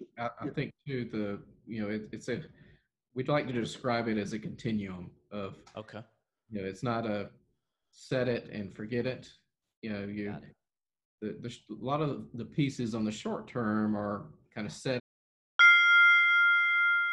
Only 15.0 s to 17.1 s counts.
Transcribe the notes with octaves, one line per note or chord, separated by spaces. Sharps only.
F6 C7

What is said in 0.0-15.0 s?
I, I think too the you know it, it's a we'd like to describe it as a continuum of Okay. you know it's not a set it and forget it. You know you Got it. The, the a lot of the pieces on the short term are kind of set